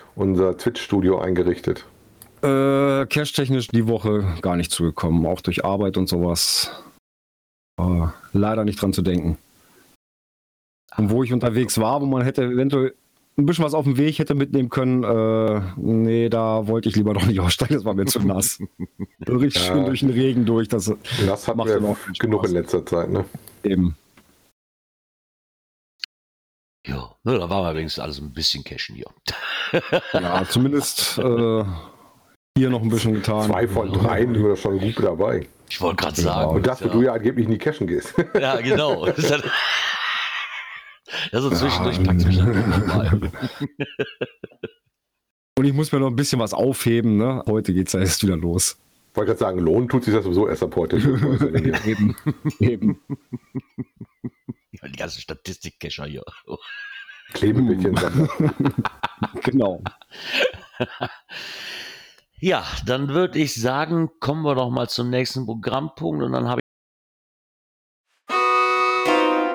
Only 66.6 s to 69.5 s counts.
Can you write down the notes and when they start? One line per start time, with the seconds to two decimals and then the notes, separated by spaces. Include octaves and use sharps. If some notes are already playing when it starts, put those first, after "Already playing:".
68.29 F#4 B4 D#6
69.05 B3 C4 D#4 F4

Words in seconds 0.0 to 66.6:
unser Twitch-Studio eingerichtet. Äh, cash-technisch die Woche gar nicht zugekommen, auch durch Arbeit und sowas. War leider nicht dran zu denken. Und wo ich unterwegs war, wo man hätte eventuell ein bisschen was auf dem Weg hätte mitnehmen können, äh, nee, da wollte ich lieber noch nicht aussteigen, das war mir zu nass. Richtig Ja. schön durch den Regen durch, das Das hatten Macht wir auch genug Spaß. in letzter Zeit, ne? eben. Ja, ne, da war wir wenigstens alles ein bisschen cashen hier. Ja, zumindest äh, hier noch ein bisschen getan. Zwei von drei sind wir schon gut dabei. Ich wollte gerade sagen. Und das, wo ja, du ja angeblich nie cashen gehst. ja, genau. Das ist ja so zwischendurch packt mich dann mal. Und ich muss mir noch ein bisschen was aufheben, ne? Heute geht's ja erst wieder los. Wollte gerade sagen, lohnen tut sich das sowieso erst ab heute. eben, eben. Ja, Die ganzen Statistik-Cacher hier. Klebebildchen. Sachen. Genau. Ja, dann würde ich sagen, kommen wir doch mal zum nächsten Programmpunkt und dann habe